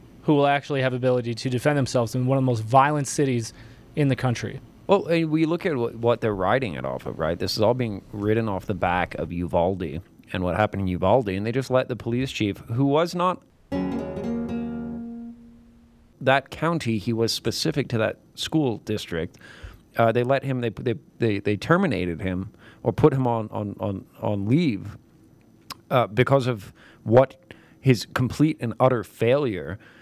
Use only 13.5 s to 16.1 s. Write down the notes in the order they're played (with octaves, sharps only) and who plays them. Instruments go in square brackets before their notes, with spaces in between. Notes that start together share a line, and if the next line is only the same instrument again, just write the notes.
[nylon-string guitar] D#2 C#3 F#3 C#4
A#3
G#3
G#3
A#3
A#3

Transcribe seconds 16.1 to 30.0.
that county, he was specific to that school district. Uh, they let him. They, they they they terminated him or put him on on on on leave uh, because of what his complete and utter failure